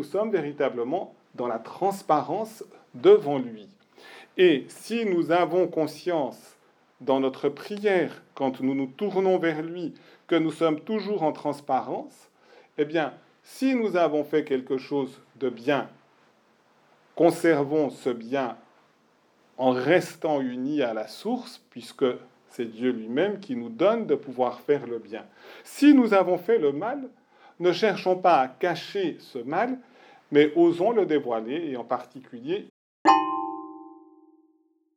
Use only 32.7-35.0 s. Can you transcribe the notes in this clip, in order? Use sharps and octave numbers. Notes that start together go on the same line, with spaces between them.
D#4 E4 F#4 G5 A5 C6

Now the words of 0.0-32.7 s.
sommes véritablement dans la transparence devant lui. Et si nous avons conscience dans notre prière, quand nous nous tournons vers lui, que nous sommes toujours en transparence, eh bien, si nous avons fait quelque chose de bien conservons ce bien en restant unis à la source, puisque c'est Dieu lui-même qui nous donne de pouvoir faire le bien. Si nous avons fait le mal, ne cherchons pas à cacher ce mal, mais osons le dévoiler, et en particulier,